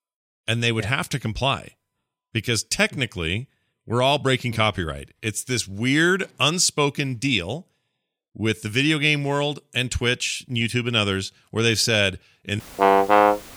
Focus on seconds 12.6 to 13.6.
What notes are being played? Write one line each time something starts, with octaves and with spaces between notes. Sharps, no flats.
G2
G#2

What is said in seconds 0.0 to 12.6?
And they would have to comply because technically we're all breaking copyright. It's this weird unspoken deal with the video game world and Twitch, and YouTube, and others, where they've said in